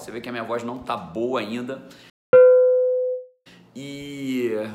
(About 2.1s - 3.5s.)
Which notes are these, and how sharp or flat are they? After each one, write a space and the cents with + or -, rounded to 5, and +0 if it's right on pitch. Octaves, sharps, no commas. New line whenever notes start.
B4 +40